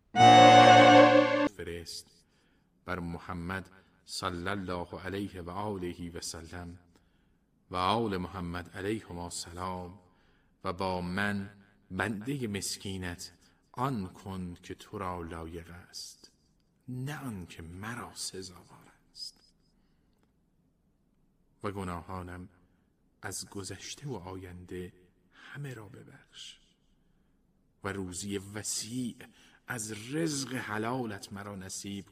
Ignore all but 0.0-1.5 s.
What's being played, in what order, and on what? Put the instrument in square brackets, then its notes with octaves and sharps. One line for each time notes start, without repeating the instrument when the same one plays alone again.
[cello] A#2 F#5 [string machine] D4 C5 C#5